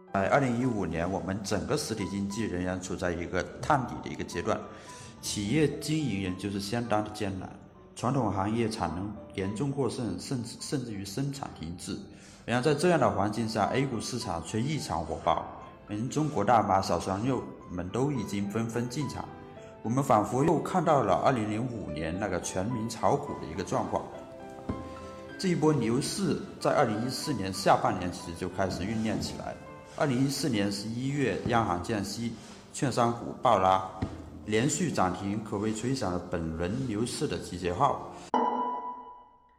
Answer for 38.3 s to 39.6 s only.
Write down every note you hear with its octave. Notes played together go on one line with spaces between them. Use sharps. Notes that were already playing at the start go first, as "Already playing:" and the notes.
B5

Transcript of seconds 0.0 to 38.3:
在二零一五年，我们整个实体经济仍然处在一个探底的一个阶段，企业经营仍旧是相当的艰难，传统行业产能严重过剩，甚至甚至于生产停滞。然而在这样的环境下，A 股市场却异常火爆，连中国大妈小鲜肉。们都已经纷纷进场，我们仿佛又看到了二零零五年那个全民炒股的一个状况。这一波牛市在二零一四年下半年其实就开始酝酿起来。二零一四年十一月，央行降息，券商股暴拉，连续涨停，可谓吹响了本轮牛市的集结号。